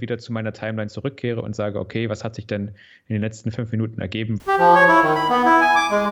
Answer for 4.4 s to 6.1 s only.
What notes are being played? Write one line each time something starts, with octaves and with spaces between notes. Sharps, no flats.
G4
F3
C#5
E4
D#3
B5
B3
E4
G#5
D6
G#3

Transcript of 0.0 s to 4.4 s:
wieder zu meiner Timeline zurückkehre und sage, okay, was hat sich denn in den letzten fünf Minuten ergeben?